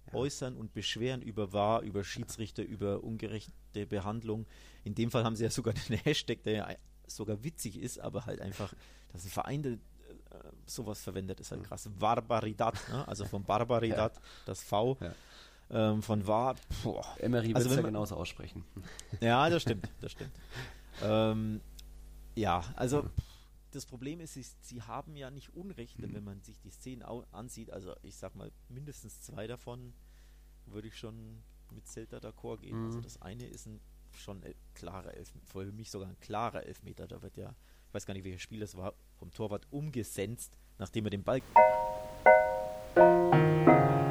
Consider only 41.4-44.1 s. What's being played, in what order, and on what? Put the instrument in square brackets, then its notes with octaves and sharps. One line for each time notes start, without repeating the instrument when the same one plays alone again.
[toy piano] C5 D#5 F#5 A#5
C5 D#5 F#5 A#5
[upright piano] F3 [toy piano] C5 D#5 F#5 A#5
[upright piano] D#3
[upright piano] C#3 [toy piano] C5 D#5 F#5 A#5